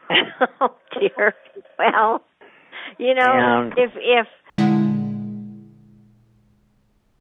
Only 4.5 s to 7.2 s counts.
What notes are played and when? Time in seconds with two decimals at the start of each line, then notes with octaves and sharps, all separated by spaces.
4.58 A#2 D3 G#3 E4 F#5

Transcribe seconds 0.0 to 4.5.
oh dear. Well, you know, And- if if